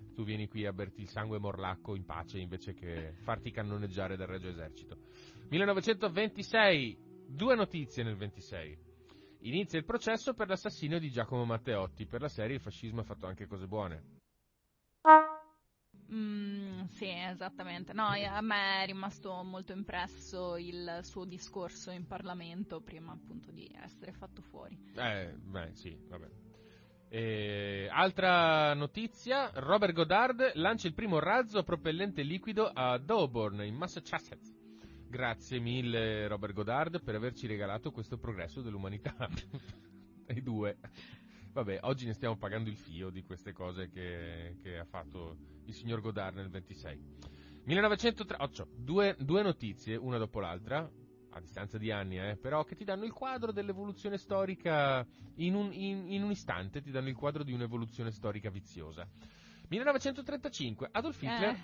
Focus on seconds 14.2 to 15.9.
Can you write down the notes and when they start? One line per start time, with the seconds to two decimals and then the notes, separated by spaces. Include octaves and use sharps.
15.07 D#4